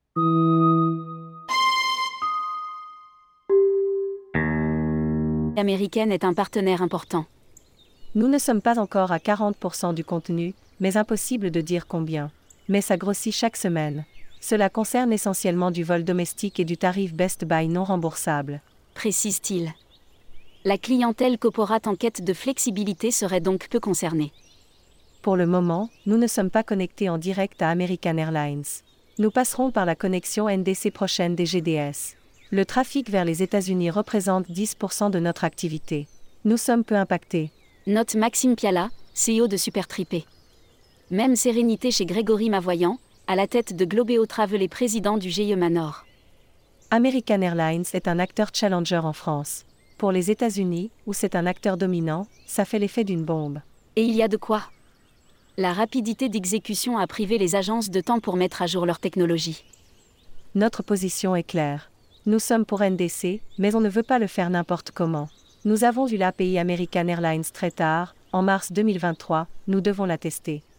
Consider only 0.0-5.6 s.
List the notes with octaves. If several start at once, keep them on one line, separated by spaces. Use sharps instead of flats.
E3 D#6
C6
D#6
G4
D#2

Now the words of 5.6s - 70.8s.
américaine est un partenaire important. Nous ne sommes pas encore à 40% du contenu, mais impossible de dire combien. Mais ça grossit chaque semaine. Cela concerne essentiellement du vol domestique et du tarif Best Buy non remboursable. Précise-t-il. La clientèle corporate en quête de flexibilité serait donc peu concernée. Pour le moment, nous ne sommes pas connectés en direct à American Airlines. Nous passerons par la connexion NDC prochaine des GDS. Le trafic vers les États-Unis représente 10% de notre activité. Nous sommes peu impactés. Note Maxime Piala, CEO de Supertripé. Même sérénité chez Grégory Mavoyant, à la tête de Globeo Travel et président du GIE Manor. American Airlines est un acteur challenger en France. Pour les États-Unis, où c'est un acteur dominant, ça fait l'effet d'une bombe. Et il y a de quoi La rapidité d'exécution a privé les agences de temps pour mettre à jour leur technologie. Notre position est claire. Nous sommes pour NDC, mais on ne veut pas le faire n'importe comment. Nous avons eu l'API American Airlines très tard, en mars 2023, nous devons la tester.